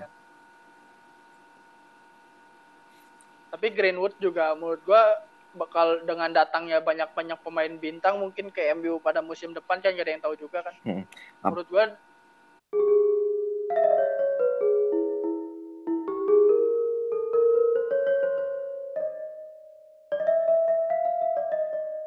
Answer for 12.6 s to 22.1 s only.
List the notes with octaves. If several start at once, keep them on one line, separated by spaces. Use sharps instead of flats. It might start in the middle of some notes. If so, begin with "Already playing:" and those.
G#4
G4
G#4
F5
E5
D#5
D5
C#5
C#5
B4
G#4
E4
E4
E4
G4
G#4
A#4
A4
A#4
B4
C5
C#5
C#5
C5
C5
D#5
D5
D5
D#5
E5
E5
E5
F5
F5
E5
D5
D#5
D5